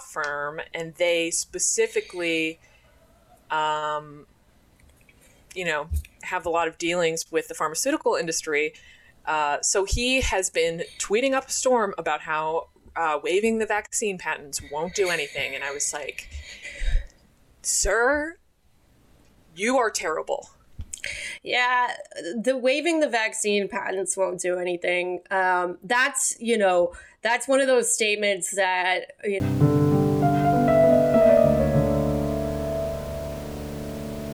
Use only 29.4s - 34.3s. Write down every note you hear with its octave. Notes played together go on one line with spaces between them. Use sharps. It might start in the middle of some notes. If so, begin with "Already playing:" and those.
Already playing: G2 C3
D3
G3
D3 F5
F5
B3
E5
B3
D#5
A#3 E5
D#5
D5
D#5
D2
C#5
D3